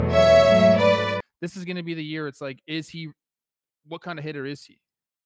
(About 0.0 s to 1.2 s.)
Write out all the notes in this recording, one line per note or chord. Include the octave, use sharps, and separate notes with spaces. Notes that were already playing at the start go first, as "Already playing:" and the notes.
Already playing: E2 B2 F#3 A3
C#5 E5
G#2 F#3 A3
B4 D5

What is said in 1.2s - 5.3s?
this is going to be the year. It's like, is he, what kind of hitter is he?